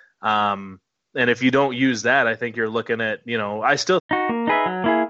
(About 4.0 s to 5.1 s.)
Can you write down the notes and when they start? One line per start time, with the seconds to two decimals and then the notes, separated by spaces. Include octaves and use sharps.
4.11 D#4 F#4
4.29 A#3
4.47 D#4 G#4 B4 E5
4.66 F#3
4.84 A#3 E4 G#4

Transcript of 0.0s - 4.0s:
Um, and if you don't use that, I think you're looking at, you know, I still